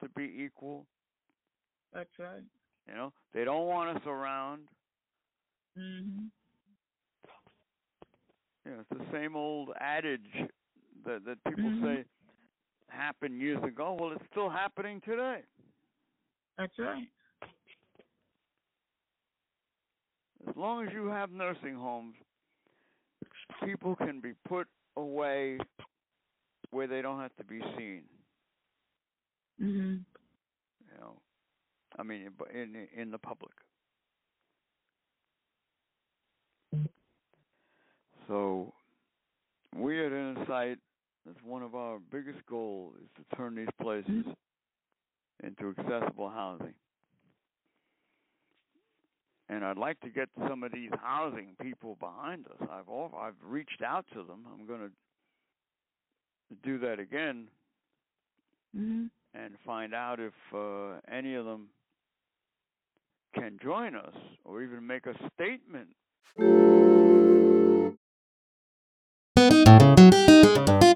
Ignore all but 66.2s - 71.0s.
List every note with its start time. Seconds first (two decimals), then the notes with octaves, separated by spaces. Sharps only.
66.38 G2 F#3 A3 F4 G4 A4
69.37 B3
69.51 D#4
69.66 A2
69.80 C#3
69.97 F#3
70.12 G4
70.28 D#4
70.43 G#3
70.55 C#3
70.67 G2
70.81 F4